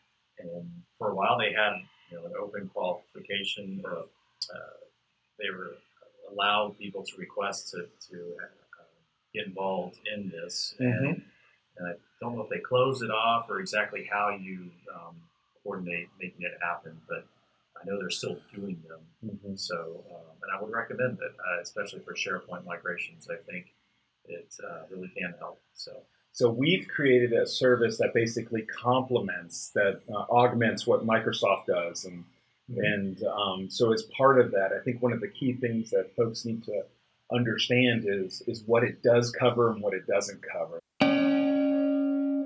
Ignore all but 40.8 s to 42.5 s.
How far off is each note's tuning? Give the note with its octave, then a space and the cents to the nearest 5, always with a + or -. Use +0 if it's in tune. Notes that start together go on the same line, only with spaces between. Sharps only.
C#4 +0 D5 +45 G5 -40